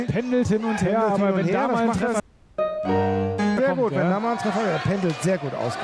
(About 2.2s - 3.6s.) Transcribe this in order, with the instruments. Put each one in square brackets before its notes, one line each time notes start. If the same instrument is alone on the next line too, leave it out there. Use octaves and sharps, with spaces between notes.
[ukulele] D#5
[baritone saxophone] G2 [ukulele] A#4 F#5
[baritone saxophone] G#3